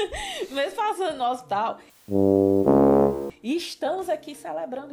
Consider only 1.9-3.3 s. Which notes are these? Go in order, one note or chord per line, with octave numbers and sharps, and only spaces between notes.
G2
C#2 C#4